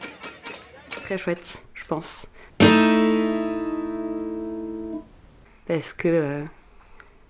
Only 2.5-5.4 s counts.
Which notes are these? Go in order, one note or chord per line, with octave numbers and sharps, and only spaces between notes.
A3 D#4 E4